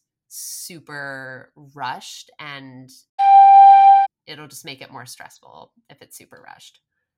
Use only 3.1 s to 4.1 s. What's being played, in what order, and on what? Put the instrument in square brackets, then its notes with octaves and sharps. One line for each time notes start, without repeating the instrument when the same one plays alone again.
[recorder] G5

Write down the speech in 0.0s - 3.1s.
super rushed and